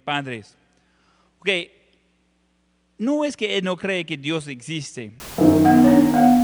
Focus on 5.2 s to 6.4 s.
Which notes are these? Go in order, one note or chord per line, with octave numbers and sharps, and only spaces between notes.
F#2 D#3
B3 F#5
D4 C#5
B3 F5 F#5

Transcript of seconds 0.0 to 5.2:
padres. Ok, no es que él no cree que Dios existe,